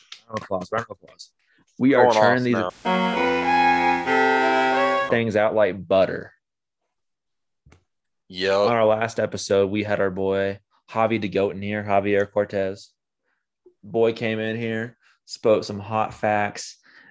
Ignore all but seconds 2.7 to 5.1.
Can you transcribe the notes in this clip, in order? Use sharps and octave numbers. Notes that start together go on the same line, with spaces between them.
F#3 A#3
F2 B4
G#5
C3 A4
E4
C#5